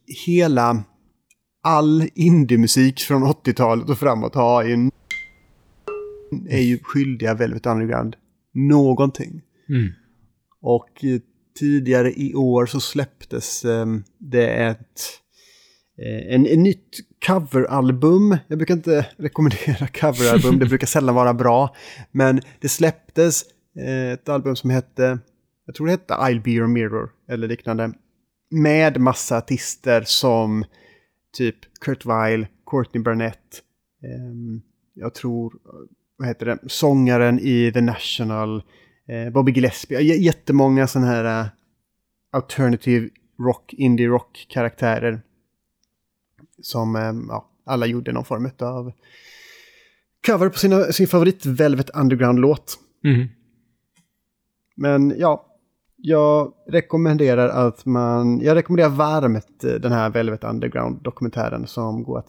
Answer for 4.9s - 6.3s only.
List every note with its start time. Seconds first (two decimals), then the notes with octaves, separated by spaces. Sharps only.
5.11 C7
5.88 G#4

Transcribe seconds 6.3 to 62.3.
är ju skyldiga Velvet Underground någonting. Mm. Och eh, tidigare i år så släpptes eh, det ett, eh, en, en nytt coveralbum. Jag brukar inte rekommendera coveralbum, det brukar sällan vara bra. Men det släpptes eh, ett album som hette, jag tror det hette I'll be your mirror eller liknande. Med massa artister som typ Kurt Weill, Courtney Barnett, ehm, jag tror, vad heter det, sångaren i The National, eh, Bobby Gillespie, J- jättemånga sådana här eh, alternative rock, indie rock karaktärer. Som eh, ja, alla gjorde någon form av cover på sina, sin favorit Velvet Underground-låt. Mm. Men ja, jag rekommenderar att man, jag rekommenderar varmt eh, den här Velvet Underground-dokumentären som går att